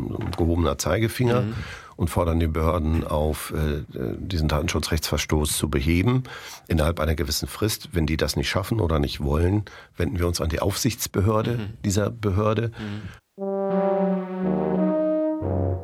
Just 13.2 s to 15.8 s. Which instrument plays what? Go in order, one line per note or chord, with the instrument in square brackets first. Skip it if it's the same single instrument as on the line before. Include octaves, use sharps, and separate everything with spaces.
[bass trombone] G3
[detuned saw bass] F#3
[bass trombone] D#2
D#4
[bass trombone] C#2 [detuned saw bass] F#2